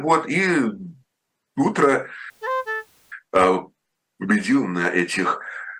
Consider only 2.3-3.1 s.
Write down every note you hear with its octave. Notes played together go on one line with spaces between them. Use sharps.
A4
C5
A4